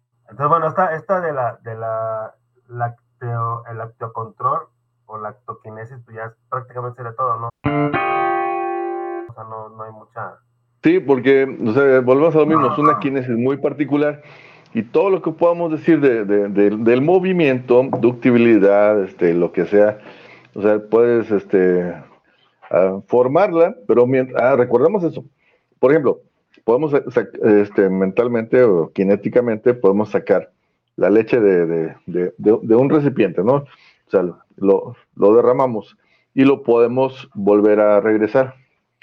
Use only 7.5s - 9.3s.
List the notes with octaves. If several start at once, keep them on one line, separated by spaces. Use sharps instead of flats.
D3 F5
F4 G4 C#5 D#5